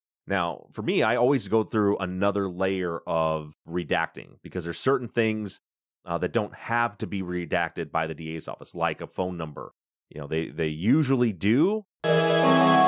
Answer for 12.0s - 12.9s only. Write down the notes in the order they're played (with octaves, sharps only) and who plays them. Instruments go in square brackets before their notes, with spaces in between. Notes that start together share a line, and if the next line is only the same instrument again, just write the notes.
[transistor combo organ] E3 G#4 [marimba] A#4 [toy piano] D5 D#5
[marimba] G3 C4 [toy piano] C#5 A5 C#6
[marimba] F#5 [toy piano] C#6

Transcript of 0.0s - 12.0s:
Now, for me, I always go through another layer of redacting because there's certain things uh, that don't have to be redacted by the DA's office, like a phone number. You know, they they usually do,